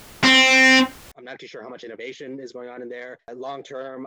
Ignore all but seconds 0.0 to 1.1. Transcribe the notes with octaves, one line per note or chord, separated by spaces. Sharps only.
C4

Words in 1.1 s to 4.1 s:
I'm not too sure how much innovation is going on in there. Long term,